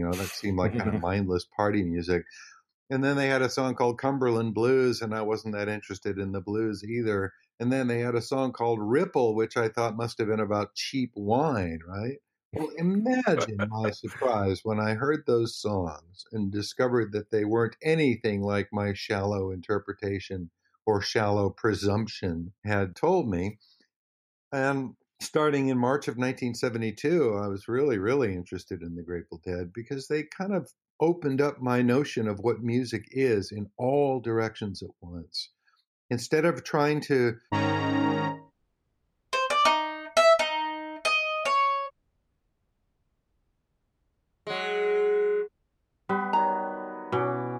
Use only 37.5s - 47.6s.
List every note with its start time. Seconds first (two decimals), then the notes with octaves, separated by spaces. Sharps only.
37.52 G#2 D#3 C#4 A#5
39.33 C5
39.50 D5
39.65 D#4
40.17 E5
40.39 D#4
41.05 D#5
41.45 C#5
44.47 F#3 G#3
46.09 G3 B3 B4
46.33 D#3 F#3 A#5
47.12 B2 E3 C#4 D6